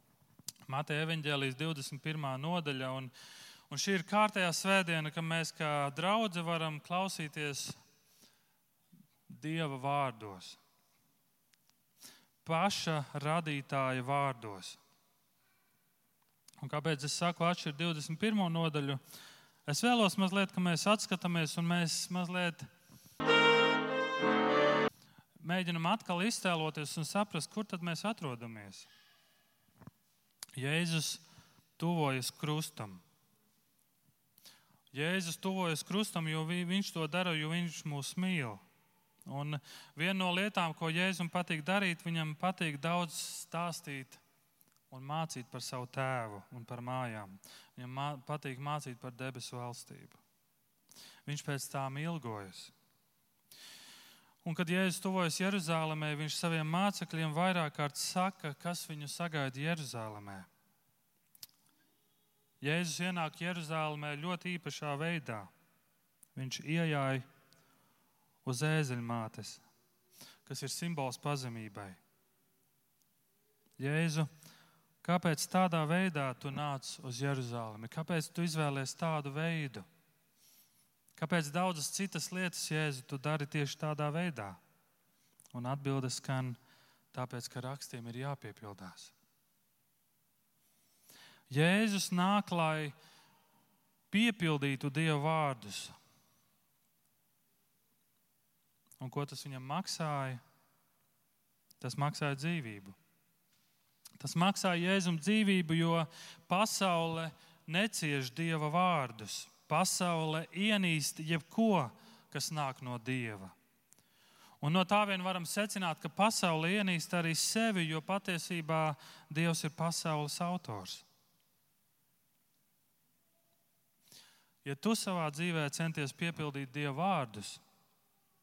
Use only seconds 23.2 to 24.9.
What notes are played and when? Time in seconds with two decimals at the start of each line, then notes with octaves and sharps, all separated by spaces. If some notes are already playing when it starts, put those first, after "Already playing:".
Already playing: D#3 A3 C4 D#4
23.28 A#4
23.88 C5
24.19 D3 F#3 A3 C4 D#4
24.49 D5